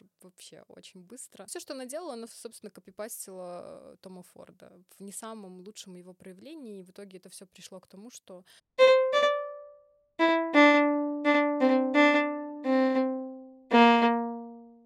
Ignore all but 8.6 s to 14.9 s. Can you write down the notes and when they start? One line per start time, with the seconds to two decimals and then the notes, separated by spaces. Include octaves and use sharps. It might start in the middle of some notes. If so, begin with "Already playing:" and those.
8.79 C5
9.14 D5
10.20 E4
10.55 D4
11.25 D4
11.61 C4
11.95 D4
12.65 C4
13.72 A#3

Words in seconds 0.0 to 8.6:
вообще очень быстро. Все, что она делала, она, собственно, копипастила э, Тома Форда в не самом лучшем его проявлении, и в итоге это все все пришло к тому, что